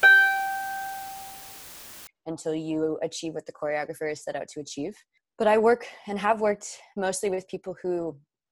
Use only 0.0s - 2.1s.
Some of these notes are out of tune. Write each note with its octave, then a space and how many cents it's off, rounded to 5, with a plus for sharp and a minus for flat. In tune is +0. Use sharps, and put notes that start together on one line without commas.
G5 -10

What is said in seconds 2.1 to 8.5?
until you achieve what the choreographer is set out to achieve. But I work and have worked mostly with people who